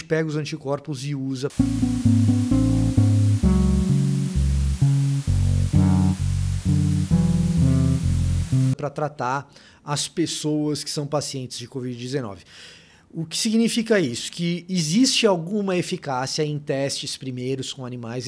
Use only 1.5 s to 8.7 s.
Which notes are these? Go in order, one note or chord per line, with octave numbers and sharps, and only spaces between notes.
A1 B3 C#4
B3 C#4
G#2 A#3 C4
B3 C#4
A1 C4 D4
G#2 B3 C#4
C#2 F#3 G#3
C#3
C#2
C#3
F#1
F#2 D3
F#1
F#2 D3
F1 E3 F#3
E2 C3
F1
C3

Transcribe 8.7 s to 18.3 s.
para tratar as pessoas que são pacientes de Covid-19. O que significa isso? Que existe alguma eficácia em testes primeiros com animais